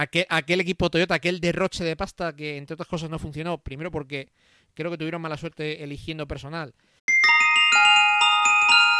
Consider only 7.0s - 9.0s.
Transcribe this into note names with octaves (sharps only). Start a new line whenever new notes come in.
C7
A#5 D#6 A#6
D#7
F7
G#5 F6 D#7
F7
D#7
A#5 D#6 F7
D#7
D#7
A#5 F6 F7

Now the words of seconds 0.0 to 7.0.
aquel equipo Toyota, aquel derroche de pasta que entre otras cosas no funcionó. Primero porque creo que tuvieron mala suerte eligiendo personal.